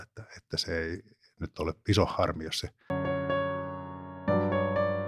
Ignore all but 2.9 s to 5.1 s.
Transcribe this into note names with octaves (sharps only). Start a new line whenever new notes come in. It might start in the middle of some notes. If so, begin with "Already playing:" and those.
Already playing: F#2 D3 F#3 C#5
C#5
C#5
G2 F#3 D5
C#5
D5